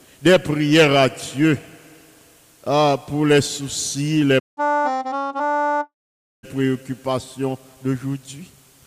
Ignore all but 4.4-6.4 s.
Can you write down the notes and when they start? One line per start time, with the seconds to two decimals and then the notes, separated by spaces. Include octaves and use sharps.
4.59 D4
4.85 C4
5.05 C4
5.11 C#4
5.34 C#4
5.39 D4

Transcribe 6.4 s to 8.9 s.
préoccupations d'aujourd'hui?